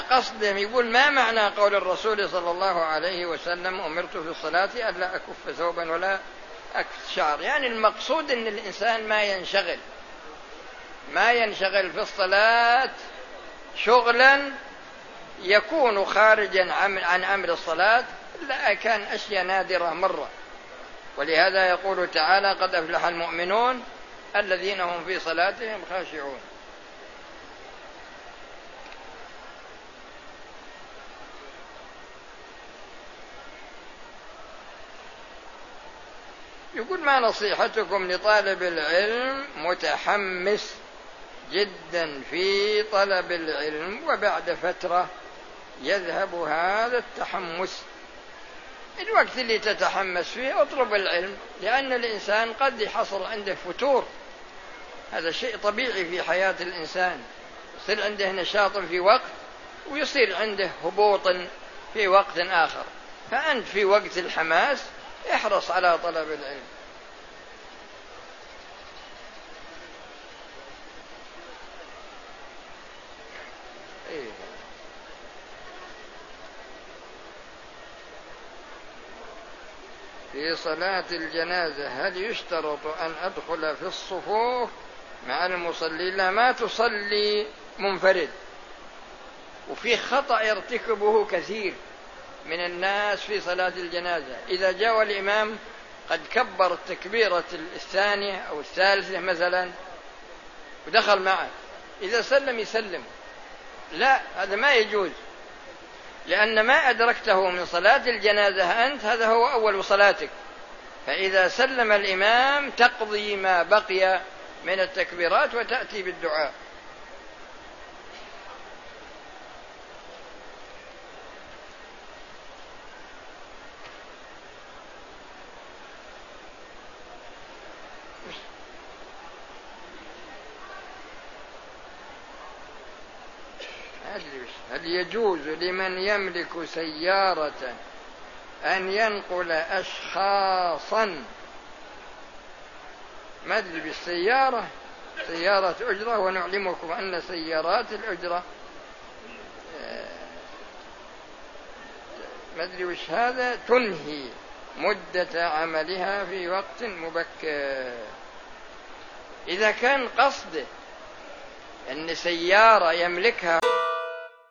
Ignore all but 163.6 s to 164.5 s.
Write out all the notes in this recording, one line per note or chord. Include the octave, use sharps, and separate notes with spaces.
A#4 B4 E5 D6